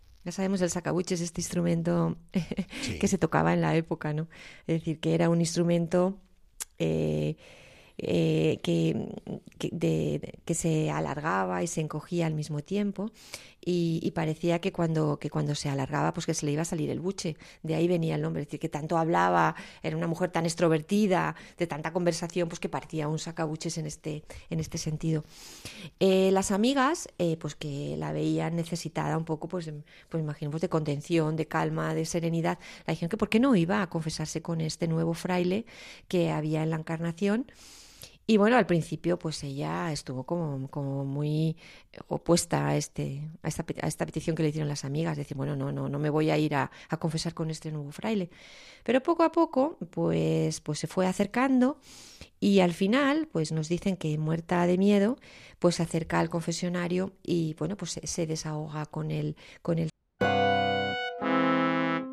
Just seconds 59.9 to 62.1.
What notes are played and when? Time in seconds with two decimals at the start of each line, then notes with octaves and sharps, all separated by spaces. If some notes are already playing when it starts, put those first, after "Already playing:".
60.21 G2 C3 B4 C#5 F5 F#5
61.22 E3 G#3 C4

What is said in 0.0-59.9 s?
Ya sabemos el sacabuches, este instrumento Sí. que se tocaba en la época, ¿no? Es decir, que era un instrumento eh, eh, que, que, de- de- que se alargaba y se encogía al mismo tiempo y, y parecía que cuando, que cuando se alargaba pues que se le iba a salir el buche. De ahí venía el nombre, es decir, que tanto hablaba, era una mujer tan extrovertida, de tanta conversación, pues que parecía un sacabuches en este, en este sentido. Eh, las amigas, eh, pues que la veían necesitada un poco, pues, pues imagino, pues de contención, de calma, de serenidad, la dijeron que por qué no iba a confesarse con este nuevo fraile que había en la encarnación. Y bueno, al principio pues ella estuvo como, como muy opuesta a, este, a, esta, a esta petición que le hicieron las amigas, decir, bueno, no, no, no me voy a ir a, a confesar con este nuevo fraile. Pero poco a poco pues, pues se fue acercando y al final pues nos dicen que muerta de miedo pues se acerca al confesionario y bueno pues se, se desahoga con el, con el